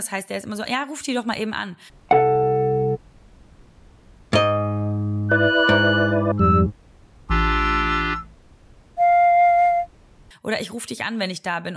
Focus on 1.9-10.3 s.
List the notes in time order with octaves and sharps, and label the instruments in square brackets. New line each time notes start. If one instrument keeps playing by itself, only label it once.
[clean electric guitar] C2 A4 F#5
[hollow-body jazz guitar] G#2 D#5
[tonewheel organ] E4 B4 D5 [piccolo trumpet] F#6
[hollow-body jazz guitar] G#2
[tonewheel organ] F2 G3 [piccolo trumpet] E6
[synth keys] A1 [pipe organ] D4 F4 G4 [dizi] E6
[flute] F5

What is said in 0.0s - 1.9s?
Das heißt, der ist immer so, ja, ruf die doch mal eben an.